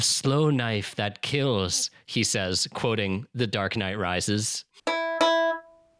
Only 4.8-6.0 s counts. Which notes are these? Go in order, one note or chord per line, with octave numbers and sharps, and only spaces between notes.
E4
E4